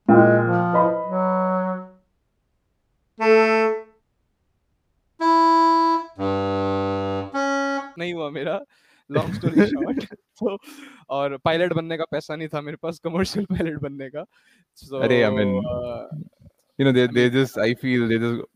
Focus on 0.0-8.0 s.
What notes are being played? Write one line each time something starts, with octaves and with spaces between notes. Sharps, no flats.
A#2 G#3 G5
F3
B4 D#5 B5
F#3
A3 A4
E4
G2
C#4